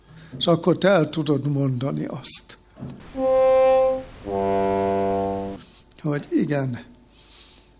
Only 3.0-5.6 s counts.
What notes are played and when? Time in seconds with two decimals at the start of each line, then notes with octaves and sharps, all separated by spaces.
3.16 C4
4.25 G2